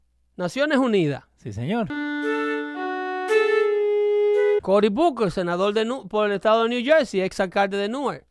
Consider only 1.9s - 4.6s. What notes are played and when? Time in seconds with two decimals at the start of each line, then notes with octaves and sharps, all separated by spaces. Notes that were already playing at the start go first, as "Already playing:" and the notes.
Already playing: D4
2.23 A4
2.76 F#4
3.28 G#4 A4
4.34 B4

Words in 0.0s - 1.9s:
Naciones Unidas. Sí, señor.